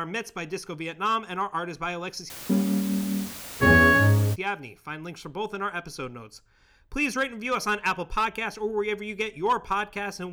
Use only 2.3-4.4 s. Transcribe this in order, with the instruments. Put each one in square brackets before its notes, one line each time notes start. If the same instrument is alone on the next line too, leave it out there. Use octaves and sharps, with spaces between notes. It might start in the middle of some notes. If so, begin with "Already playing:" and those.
[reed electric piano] G3 A#3 C#4
[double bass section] E2 C#4 [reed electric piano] G#4 [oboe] C#5
[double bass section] G#2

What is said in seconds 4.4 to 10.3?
Yavni. Find links for both in our episode notes. Please rate and review us on Apple Podcasts or wherever you get your podcasts, and